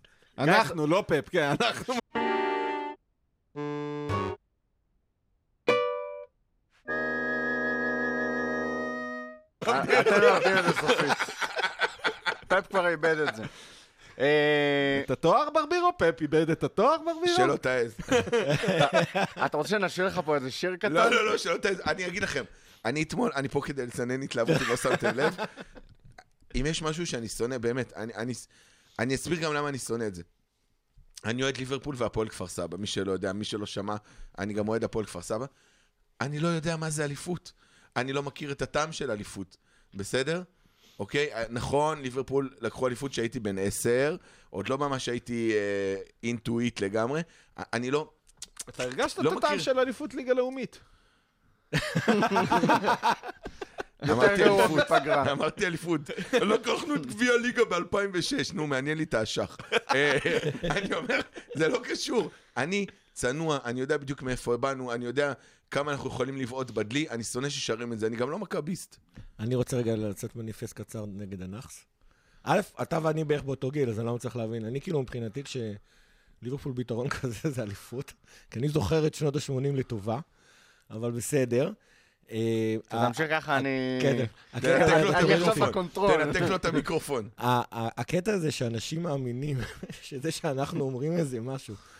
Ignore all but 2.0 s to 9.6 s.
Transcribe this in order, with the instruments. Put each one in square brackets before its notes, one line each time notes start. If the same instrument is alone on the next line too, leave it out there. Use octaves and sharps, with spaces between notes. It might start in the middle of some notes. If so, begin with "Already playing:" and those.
[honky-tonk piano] A#3 [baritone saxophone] D4 [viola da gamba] D#4 F#4 G4
[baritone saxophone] D3
[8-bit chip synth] G2 [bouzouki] F#3 G#3 C#5
[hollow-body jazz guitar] B4 D5
[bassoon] D#2 [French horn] B3 [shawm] D#5 [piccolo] G#6